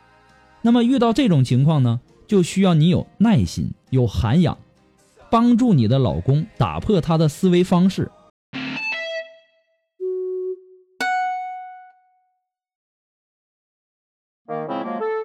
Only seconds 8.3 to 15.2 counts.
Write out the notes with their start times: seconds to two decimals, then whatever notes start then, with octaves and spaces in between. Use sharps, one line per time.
8.54 D2 C4
8.76 A5
8.92 E5
10.00 F#4
11.00 F#5
14.48 D#3 A#3
14.68 C#3 F3 G#3 C4 E4
14.84 F3 F#3 G#3 A#3
15.00 A4